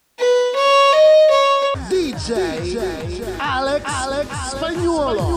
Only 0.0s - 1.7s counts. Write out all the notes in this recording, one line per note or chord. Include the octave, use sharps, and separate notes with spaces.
B4
C#5
D#5
C#5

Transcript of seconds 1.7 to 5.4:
DJ Alex, Alex Spagnuolo.